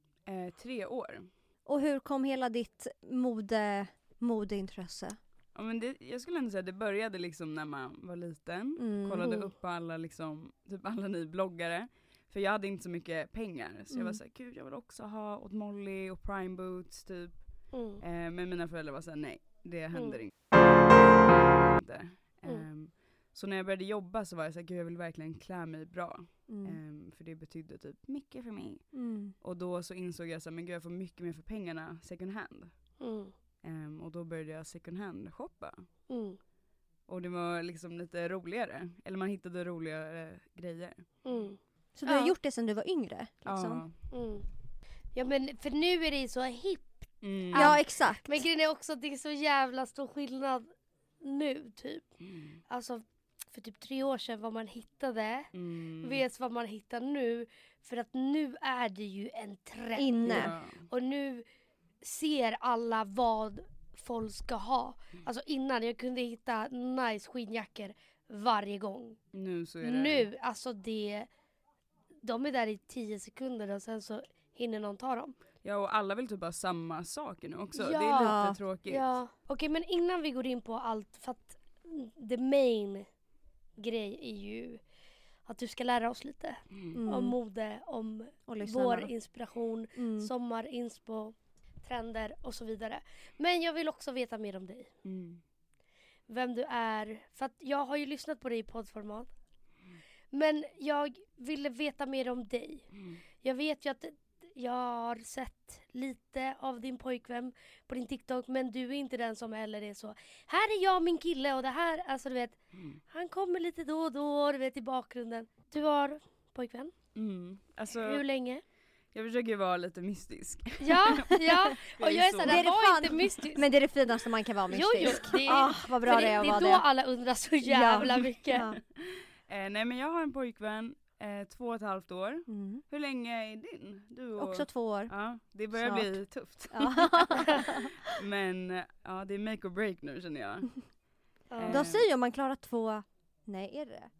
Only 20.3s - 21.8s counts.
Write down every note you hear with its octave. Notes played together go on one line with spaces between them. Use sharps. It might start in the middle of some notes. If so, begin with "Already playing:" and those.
D2 C#3 F3 C5 D5
D2 C#3 F3 A#4 C5
D2 C#3 F3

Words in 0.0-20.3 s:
Eh, tre år. Och hur kom hela ditt mode, modeintresse? Ja, men det, jag skulle ändå säga att det började liksom när man var liten, Mm. kollade Mm. upp på alla liksom, typ alla ni bloggare. För jag hade inte så mycket pengar så jag var Mm. såhär, gud jag vill också ha åt Molly och Prime Boots typ. Mm. Eh, men mina föräldrar var såhär, nej det händer Mm.